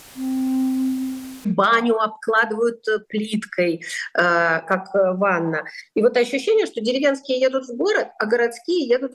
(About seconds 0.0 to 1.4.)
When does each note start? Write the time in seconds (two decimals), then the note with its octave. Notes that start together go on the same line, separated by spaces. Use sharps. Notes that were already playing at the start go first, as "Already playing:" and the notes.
0.16 C4